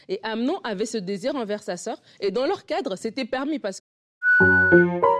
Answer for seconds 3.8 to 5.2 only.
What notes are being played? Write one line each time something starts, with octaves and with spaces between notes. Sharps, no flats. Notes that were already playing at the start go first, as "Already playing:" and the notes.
F#6
F#2
F3
A#4 C#5 A#5 B5